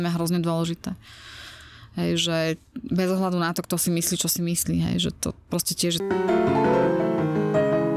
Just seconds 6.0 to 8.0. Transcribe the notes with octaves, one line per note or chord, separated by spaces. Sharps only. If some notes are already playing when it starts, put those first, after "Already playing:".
Already playing: G3
F#3 F#4
A3 F4
C#3 F4
A4
F#3 B4
C5
E3
A3
D#3
G#3
C#3 D#5
E3 D#5